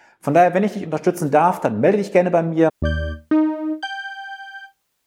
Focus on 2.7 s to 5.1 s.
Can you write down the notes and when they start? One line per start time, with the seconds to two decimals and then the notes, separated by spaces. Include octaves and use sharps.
2.82 D#2 D5 G6
3.31 D#4
3.83 G5 G6